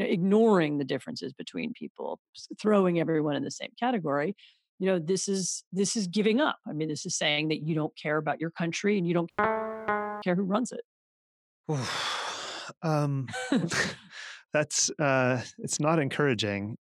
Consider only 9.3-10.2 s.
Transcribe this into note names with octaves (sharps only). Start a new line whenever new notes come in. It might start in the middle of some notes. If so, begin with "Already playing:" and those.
G#3
A3
G#3